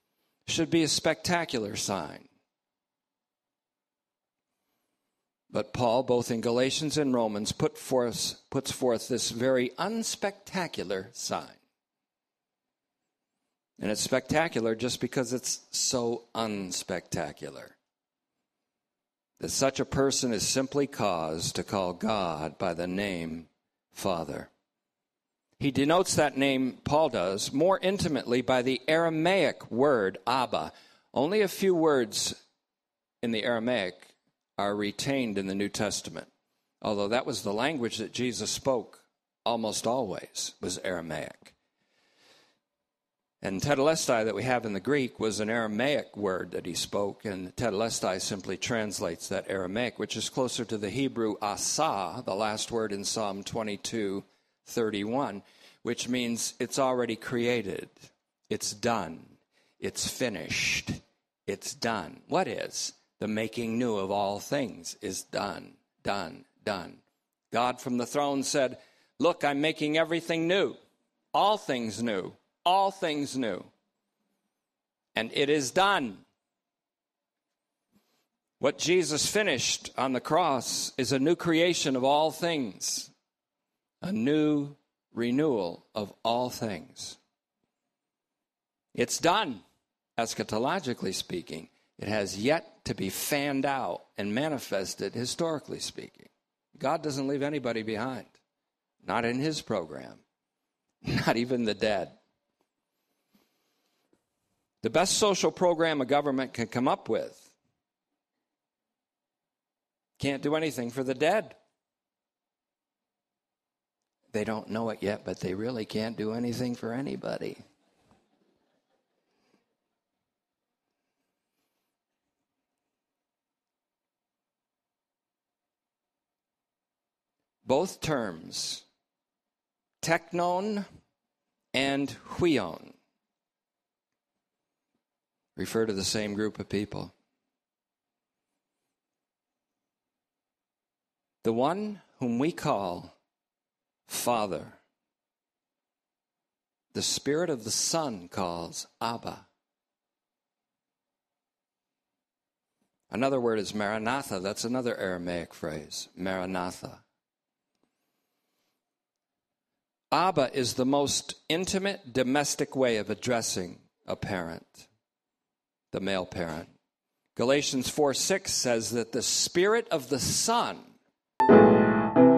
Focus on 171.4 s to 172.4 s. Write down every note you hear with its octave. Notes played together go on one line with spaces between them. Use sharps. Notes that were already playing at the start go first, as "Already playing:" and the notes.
Already playing: A5
B1 A2 E3 G#3
C3 E3